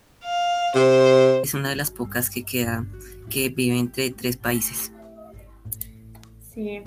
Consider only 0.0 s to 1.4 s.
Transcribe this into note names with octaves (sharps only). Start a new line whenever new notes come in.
F5
C3 C5